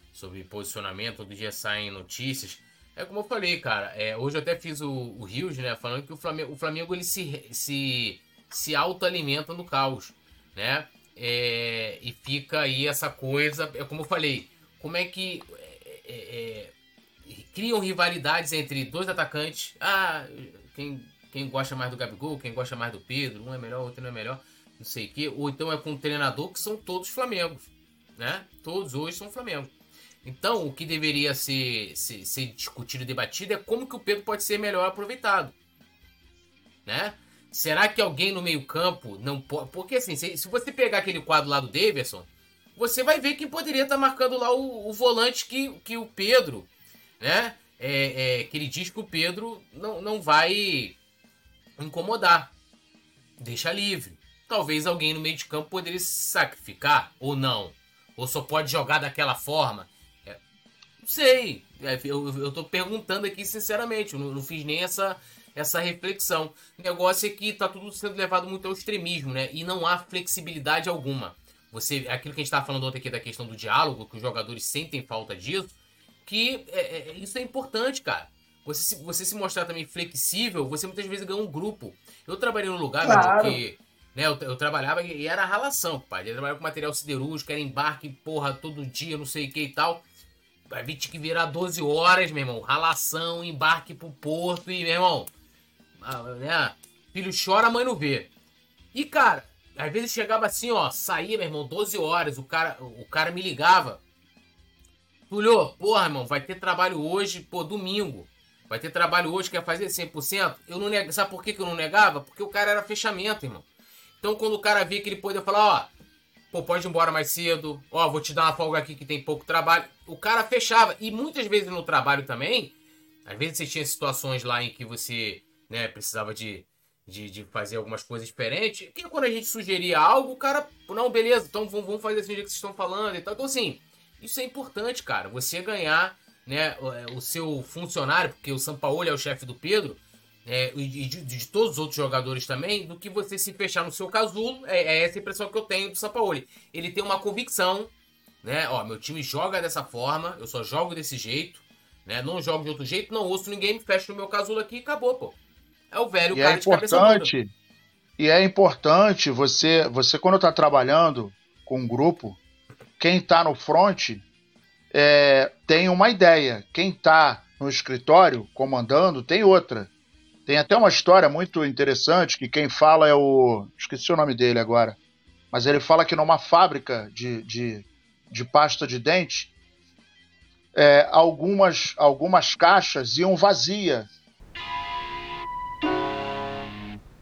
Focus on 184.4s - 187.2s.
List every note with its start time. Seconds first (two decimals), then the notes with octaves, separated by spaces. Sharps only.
184.56 F4 G#4 B5
185.83 G#2 C#3 D#4 F4 F#4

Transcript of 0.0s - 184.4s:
sobre posicionamento, todo dia saem notícias. É como eu falei, cara. É, hoje eu até fiz o, o Rios, né? Falando que o Flamengo, o Flamengo ele se, se, se autoalimenta no caos, né? É, e fica aí essa coisa. É como eu falei, como é que. É, é, é criam rivalidades entre dois atacantes. Ah, quem, quem gosta mais do Gabigol, quem gosta mais do Pedro, um é melhor, outro não é melhor não sei o quê, ou então é com um treinador que são todos Flamengo, né? Todos hoje são Flamengo. Então, o que deveria ser, ser, ser discutido e debatido é como que o Pedro pode ser melhor aproveitado, né? Será que alguém no meio campo não pode... Porque assim, se, se você pegar aquele quadro lá do Davidson, você vai ver quem poderia estar tá marcando lá o, o, volante que, que o Pedro, né? É, é, que ele diz que o Pedro não, não vai incomodar. Deixa livre talvez alguém no meio de campo poderia se sacrificar, ou não. Ou só pode jogar daquela forma. É, não sei. É, eu, eu tô perguntando aqui sinceramente. Eu não, não, fiz nem essa, essa reflexão. O negócio é que tá tudo sendo levado muito ao extremismo, né? E não há flexibilidade alguma. Você, aquilo que a gente estava falando ontem aqui da questão do diálogo, que os jogadores sentem falta disso, que é, é, isso é importante, cara. Você se, você se mostrar também flexível, você muitas vezes ganha um grupo. Eu trabalhei num lugar Claro. que. Né, eu, eu trabalhava e era ralação, pai. Eu trabalhava com material siderúrgico, era embarque, porra, todo dia, não sei o que e tal. Vai vir que virar 12 horas, meu irmão. Ralação, embarque pro porto e, meu irmão. Né, filho chora, mãe não vê. E, cara, às vezes chegava assim, ó, saía, meu irmão, 12 horas, o cara, o cara me ligava. Tulio, porra, irmão, vai ter trabalho hoje, pô, domingo. Vai ter trabalho hoje, quer fazer 100%? Eu não neg... Sabe por que, que eu não negava? Porque o cara era fechamento, irmão. Então, quando o cara via que ele podia falar, ó, pô, pode ir embora mais cedo, ó, vou te dar uma folga aqui que tem pouco trabalho. O cara fechava. E muitas vezes no trabalho também, às vezes você tinha situações lá em que você, né, precisava de, de, de fazer algumas coisas diferentes. Que quando a gente sugeria algo, o cara, não, beleza, então vamos fazer assim que vocês estão falando e tal. Então, assim, isso é importante, cara. Você ganhar, né, o, o seu funcionário, porque o Sampaoli é o chefe do Pedro, é, e de, de- todos os outros jogadores também, do que você se fechar no seu casulo. É, é essa a impressão que eu tenho do Sampaoli. Ele tem uma convicção, né? Ó, meu time joga dessa forma, eu só jogo desse jeito, né? Não jogo de outro jeito, não ouço ninguém, me fecho no meu casulo aqui e acabou, pô. É o velho E cara é de cabeça dura. importante, e é importante você, você quando está trabalhando com um grupo, quem está no front é, tem uma ideia, quem está no escritório comandando tem outra. Tem até uma história muito interessante que quem fala é o. Esqueci o nome dele agora. Mas ele fala que numa fábrica de, de, de pasta de dente, é, algumas, algumas caixas iam vazia